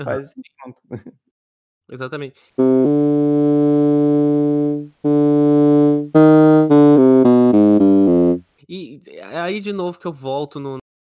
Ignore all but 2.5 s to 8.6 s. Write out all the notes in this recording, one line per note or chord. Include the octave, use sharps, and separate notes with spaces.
C3
D3
D3
D#3
D3
C3
B2
G#2
G2
F2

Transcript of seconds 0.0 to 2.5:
faz e pronto. Exatamente.